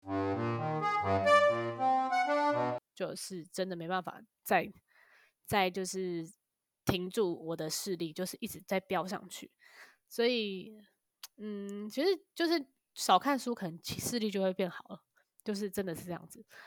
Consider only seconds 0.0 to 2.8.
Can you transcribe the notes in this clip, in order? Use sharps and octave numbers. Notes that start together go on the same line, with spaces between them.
G2
A#2
D#3
G#4
G2
D5
A#2
C4
F#5
D4
B2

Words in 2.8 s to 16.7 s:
就是真的没办法再再就是。停住我的视力，就是一直在飙上去，所以，嗯，其实就是少看书，可能视力就会变好了，就是真的是这样子。